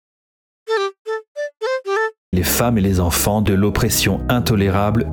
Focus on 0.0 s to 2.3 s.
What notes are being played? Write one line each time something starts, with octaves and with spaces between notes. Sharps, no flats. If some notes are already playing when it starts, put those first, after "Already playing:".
A4
G4
A4
D5
A4
C5
G4
A4